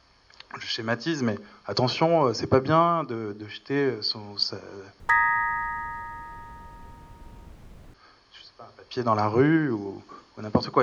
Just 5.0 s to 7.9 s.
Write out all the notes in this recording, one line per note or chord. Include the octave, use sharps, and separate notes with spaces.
A#5 D#6 G#6 A#6 B6